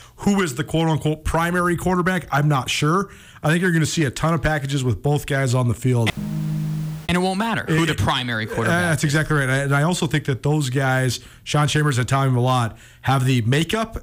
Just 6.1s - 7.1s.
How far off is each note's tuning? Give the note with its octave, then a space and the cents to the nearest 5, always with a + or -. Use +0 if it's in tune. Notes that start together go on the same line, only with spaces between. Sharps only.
D#3 +0 G#3 +0